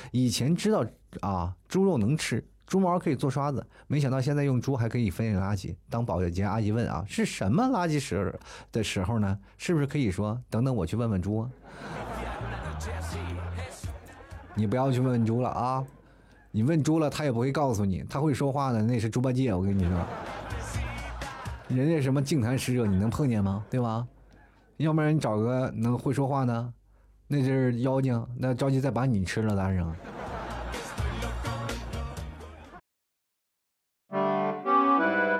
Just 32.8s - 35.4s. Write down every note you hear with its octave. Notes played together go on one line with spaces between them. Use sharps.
D3 G3 A3
B3 C#4 G4
G#2 G3 E4 B4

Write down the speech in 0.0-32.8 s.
以前知道啊，猪肉能吃。”猪毛可以做刷子，没想到现在用猪还可以分类垃圾。当保洁阿姨问啊，是什么垃圾时的时候呢？是不是可以说等等我去问问猪？你不要去问猪了啊！你问猪了，他也不会告诉你，他会说话的那是猪八戒。我跟你说，人家什么净坛使者你能碰见吗？对吧？要不然你找个能会说话的，那就是妖精，那着急再把你吃了咋整？